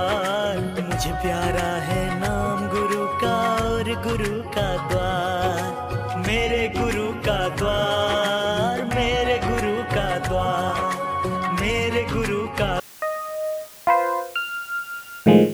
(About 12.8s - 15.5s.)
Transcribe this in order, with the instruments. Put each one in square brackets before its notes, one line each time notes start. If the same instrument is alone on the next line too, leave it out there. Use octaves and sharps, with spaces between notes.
[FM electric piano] D#5
F4 B4 C5
F6
A2 D#3 F3 G#3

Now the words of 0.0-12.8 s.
प्यारा है नाम गुरु का और गुरु का द्वार। मेरे गुरु का द्वार, मेरे गुरु का द्वार, मेरे गुरु का